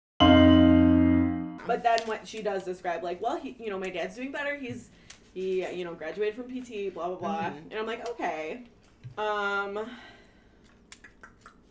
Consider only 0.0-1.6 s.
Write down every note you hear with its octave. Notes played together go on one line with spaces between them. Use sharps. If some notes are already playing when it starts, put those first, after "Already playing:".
F2 D#4 F5 C6 F#7